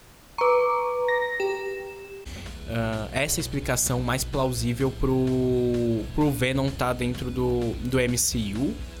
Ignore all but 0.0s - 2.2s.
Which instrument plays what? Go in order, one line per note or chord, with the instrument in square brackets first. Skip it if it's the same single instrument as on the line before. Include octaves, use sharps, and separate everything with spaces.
[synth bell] B4 A#5 [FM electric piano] C#6 D6
[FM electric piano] A#6
[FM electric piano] G4 [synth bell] E7